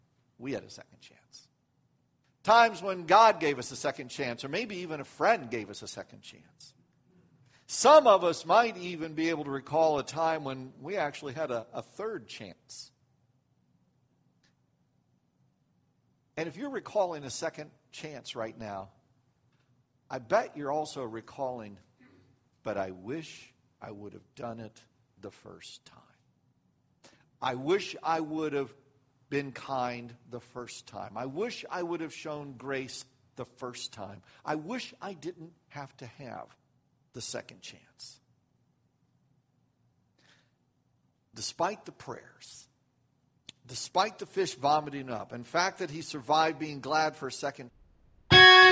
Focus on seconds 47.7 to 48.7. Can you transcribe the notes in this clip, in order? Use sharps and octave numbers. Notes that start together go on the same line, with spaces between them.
F#4 F#5 G#6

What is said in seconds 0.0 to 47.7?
we had a second chance. Times when God gave us a second chance, or maybe even a friend gave us a second chance. Some of us might even be able to recall a time when we actually had a, a third chance. And if you're recalling a second chance right now, I bet you're also recalling, but I wish I would have done it the first time. I wish I would have been kind the first time. I wish I would have shown grace the first time. I wish I didn't have to have the second chance. Despite the prayers, despite the fish vomiting up, and fact that he survived being glad for a second